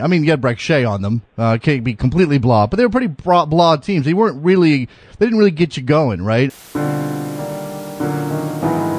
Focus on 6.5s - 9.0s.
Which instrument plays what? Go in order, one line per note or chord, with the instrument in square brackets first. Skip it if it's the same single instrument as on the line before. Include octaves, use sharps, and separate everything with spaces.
[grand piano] B2 G3 C4 F4 [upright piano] D3
[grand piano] D#3 G3 A#3 D4
[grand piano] A#2 F#3 A#3 C#4 [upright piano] D3
[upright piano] D#3
[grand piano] G#2 D#3 F#3 B3 D#4 [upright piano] E3